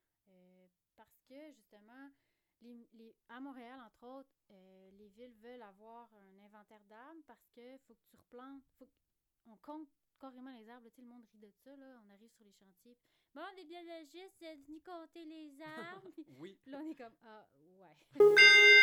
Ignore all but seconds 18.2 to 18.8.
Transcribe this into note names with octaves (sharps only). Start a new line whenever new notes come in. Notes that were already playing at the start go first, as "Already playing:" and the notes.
Already playing: G#4
G6 C7 F7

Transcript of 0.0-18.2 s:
euh, parce que, justement, les, les- à Montréal, entre autres, euh, les villes veulent avoir un inventaire d'arbres parce que faut que tu replantes. Faut on compte carrément les arbres. là. Le monde rit de ça. Là. On arrive sur les chantiers. puis, Bon, les biologistes, c'est venu compter les arbres. puis Oui, là, on est comme, ah, ouais,